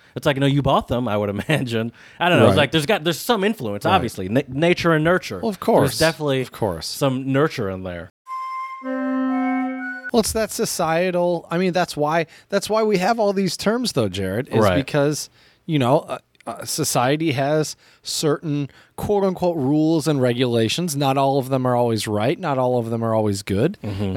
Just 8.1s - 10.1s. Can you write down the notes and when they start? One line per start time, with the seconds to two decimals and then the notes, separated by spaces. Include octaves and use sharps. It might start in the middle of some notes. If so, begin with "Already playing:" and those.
8.27 C6
8.84 C4 D5
9.28 F#5
9.80 F#6